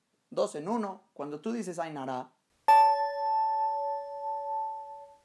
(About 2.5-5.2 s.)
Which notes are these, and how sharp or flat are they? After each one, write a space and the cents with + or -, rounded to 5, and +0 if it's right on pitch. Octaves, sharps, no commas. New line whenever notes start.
C#5 +35 A5 +0